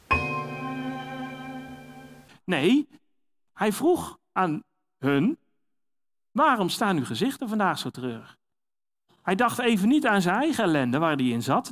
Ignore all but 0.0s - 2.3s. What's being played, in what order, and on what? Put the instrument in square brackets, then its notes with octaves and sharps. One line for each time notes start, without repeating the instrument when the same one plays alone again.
[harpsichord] B2 D3 A#3 [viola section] C4 G5 [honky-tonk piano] C6 [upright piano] D#7